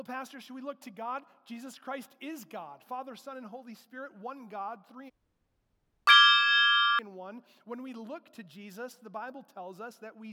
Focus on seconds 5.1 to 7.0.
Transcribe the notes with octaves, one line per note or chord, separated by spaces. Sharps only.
D6 F6 G#6 D7 G7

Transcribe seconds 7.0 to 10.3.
in one. When we look to Jesus, the Bible tells us that we